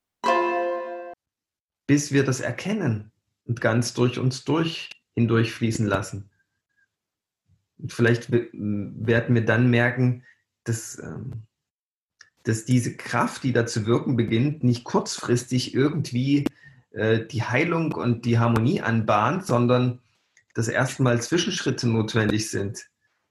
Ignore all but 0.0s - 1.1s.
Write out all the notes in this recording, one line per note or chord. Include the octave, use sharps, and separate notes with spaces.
F4 C5 B5